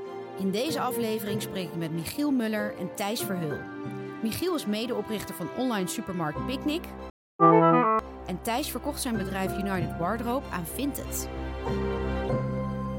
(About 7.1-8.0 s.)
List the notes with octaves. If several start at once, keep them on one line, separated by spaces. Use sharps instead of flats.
E3 G4
A4
E4
B3
A3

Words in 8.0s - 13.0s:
en Thijs verkocht zijn bedrijf United Wardrobe aan Vinted.